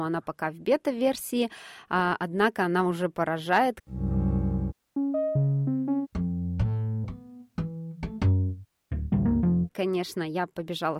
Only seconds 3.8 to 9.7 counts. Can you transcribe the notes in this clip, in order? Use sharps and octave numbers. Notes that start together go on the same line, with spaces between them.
C2 F#2
C#4
D#5
C#3
C4
C#4
F2
A2
B3
E3
A3
F#2
D1
A1 D2 G3
G1 C#2 A#3
F1 F3